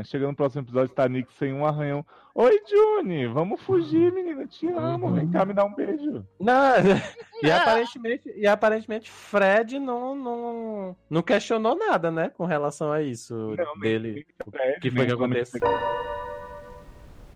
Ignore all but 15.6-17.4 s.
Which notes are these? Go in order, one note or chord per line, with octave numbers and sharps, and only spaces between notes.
B4 D5 A#5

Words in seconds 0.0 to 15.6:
Chegando no próximo episódio, tá Nick sem um arranhão. Oi, Juni, vamos fugir, menina. Te amo. Vem cá me dar um beijo. Não, e aparentemente, e aparentemente Fred não, não, não questionou nada, né, com relação a isso Não, dele. O Fred, que foi que aconteceu?